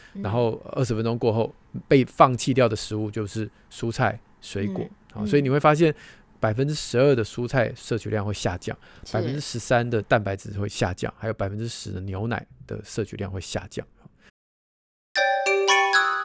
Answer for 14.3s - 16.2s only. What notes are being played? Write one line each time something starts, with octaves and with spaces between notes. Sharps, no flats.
C#5 D5 G5 G6 A6
G4 D5 D7
G5 B5 C#6 A6 C#7 D#7
D#6 E6 F#6 G#6